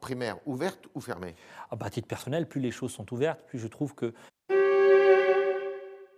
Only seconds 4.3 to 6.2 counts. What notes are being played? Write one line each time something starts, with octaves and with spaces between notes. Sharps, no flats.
G4 C#5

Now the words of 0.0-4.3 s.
Primaire ouverte ou fermée? Ah bah, à titre personnel, plus les choses sont ouvertes, plus je trouve que